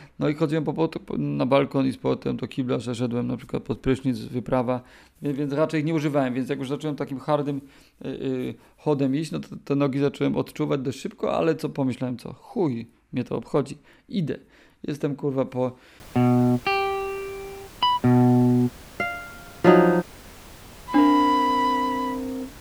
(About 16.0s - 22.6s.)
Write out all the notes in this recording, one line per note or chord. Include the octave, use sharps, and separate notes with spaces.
B2
G4
B5
B2
F5
F3 F#3 D#4
C4 D4 A#4 B5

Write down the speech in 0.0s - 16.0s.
No i chodziłem po, po, na balkon i z potem do kibla, że szedłem na przykład pod prysznic, wyprawa, więc, raczej ich nie używałem, więc jak już zacząłem takim hardym yy, yy, chodem iść, no to te nogi zacząłem odczuwać dość szybko, ale co pomyślałem, co chuj, mnie to obchodzi, idę. Jestem kurwa po